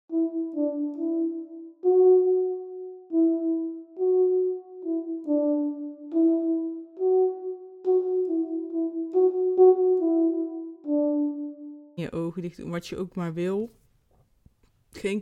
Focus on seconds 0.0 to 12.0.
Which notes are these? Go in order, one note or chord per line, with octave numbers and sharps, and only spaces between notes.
E4
D4
E4
F#4
E4
F#4
E4
D4
E4
F#4
F#4
E4
E4
F#4
F#4
E4
D4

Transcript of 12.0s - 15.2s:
je ogen dicht doen, wat je ook maar wil. Geen